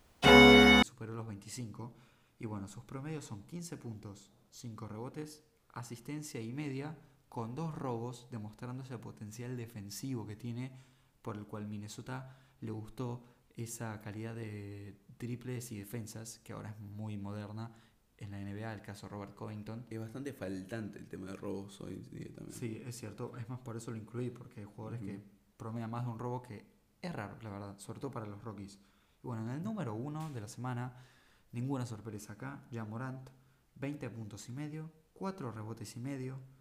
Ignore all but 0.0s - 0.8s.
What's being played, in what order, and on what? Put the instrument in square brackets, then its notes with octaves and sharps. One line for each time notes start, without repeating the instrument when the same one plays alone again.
[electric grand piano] C#2 C#3 G#3 B3 [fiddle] F#5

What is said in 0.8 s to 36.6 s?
superó los 25 y bueno, sus promedios son 15 puntos, 5 rebotes, asistencia y media con dos robos, demostrando ese potencial defensivo que tiene, por el cual Minnesota le gustó esa calidad de triples y defensas, que ahora es muy moderna en la NBA, el caso Robert Covington. Es bastante faltante el tema de robos hoy día también. Sí, es cierto, es más por eso lo incluí, porque hay jugadores que promedian más de un robo que es raro, la verdad, sobre todo para los Rockies. Y bueno, en el número uno de la semana, ninguna sorpresa acá, ya Morant, 20 puntos y medio, 4 rebotes y medio,